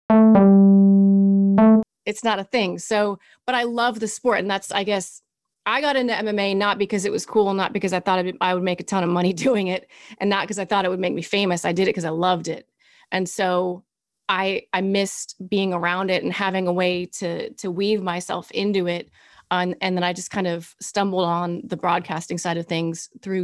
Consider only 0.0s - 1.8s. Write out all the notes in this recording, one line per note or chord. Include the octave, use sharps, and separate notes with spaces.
A3
G3
A3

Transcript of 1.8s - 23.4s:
it's not a thing. So, but I love the sport. And that's, I guess, I got into MMA not because it was cool, not because I thought I would make a ton of money doing it, and not because I thought it would make me famous. I did it because I loved it, and so I I missed being around it and having a way to to weave myself into it, and and then I just kind of stumbled on the broadcasting side of things through